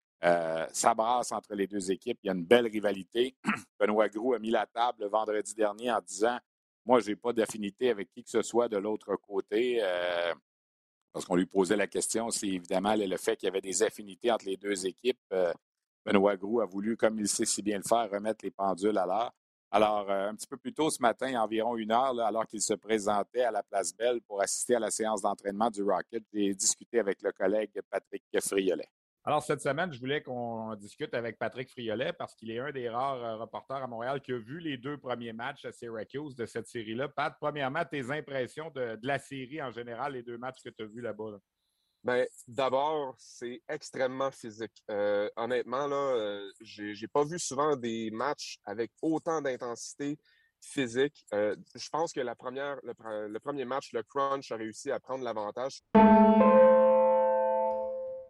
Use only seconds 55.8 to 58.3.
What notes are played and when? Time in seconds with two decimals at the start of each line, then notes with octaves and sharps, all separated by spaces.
55.95 G#3 A3
56.40 C5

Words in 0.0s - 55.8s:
Euh, entre les deux équipes. Il y a une belle rivalité. Benoît Groux a mis la table le vendredi dernier en disant Moi, je n'ai pas d'affinité avec qui que ce soit de l'autre côté. Euh, parce qu'on lui posait la question, c'est évidemment le fait qu'il y avait des affinités entre les deux équipes. Euh, Benoît Groux a voulu, comme il sait si bien le faire, remettre les pendules à l'heure. Alors, euh, un petit peu plus tôt ce matin, environ une heure, alors qu'il se présentait à la Place Belle pour assister à la séance d'entraînement du Rocket, j'ai discuté avec le collègue Patrick Friolet. Alors, cette semaine, je voulais qu'on discute avec Patrick Friolet parce qu'il est un des rares euh, reporters à Montréal qui a vu les deux premiers matchs à Syracuse de cette série-là. Pat, premièrement, tes impressions de, la série en général, les deux matchs que tu as vus là-bas. Bien, d'abord, c'est extrêmement physique. Euh, honnêtement, là, euh, j'ai pas vu souvent des matchs avec autant d'intensité physique. je pense que la première, le, premier match, le crunch a réussi à prendre l'avantage